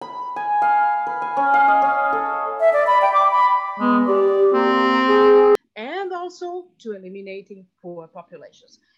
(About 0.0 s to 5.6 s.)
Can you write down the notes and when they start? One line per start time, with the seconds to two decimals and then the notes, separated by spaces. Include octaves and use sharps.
0.01 B5
0.36 G#5
0.62 F5
1.07 B4
1.22 G#5
1.37 C#4
1.54 F5
1.68 D#5
1.82 C#4
2.13 A4
2.60 E5
2.73 D5
2.87 B5
3.02 G5
3.13 D6
3.31 B5
3.79 G#3 B3
4.07 G4 D5
4.53 A#3 C4
5.07 G#4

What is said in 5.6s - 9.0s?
and also to eliminating poor populations.